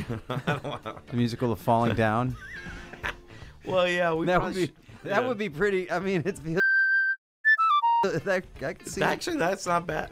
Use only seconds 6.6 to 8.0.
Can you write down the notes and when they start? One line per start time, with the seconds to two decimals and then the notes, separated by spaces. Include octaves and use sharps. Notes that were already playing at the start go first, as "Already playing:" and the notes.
Already playing: G6
7.45 A6
7.58 E6
7.70 D6
7.82 A#5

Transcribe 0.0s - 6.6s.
the musical of Falling Down. Well, yeah, we That would probably be. sh- That yeah. would be pretty. I mean, it's